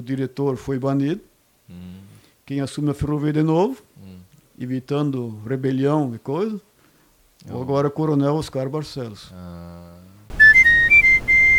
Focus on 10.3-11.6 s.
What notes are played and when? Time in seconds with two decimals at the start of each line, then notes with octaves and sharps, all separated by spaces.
10.40 A6
10.54 C7
10.65 A#6
10.90 D7
11.03 C7
11.28 C7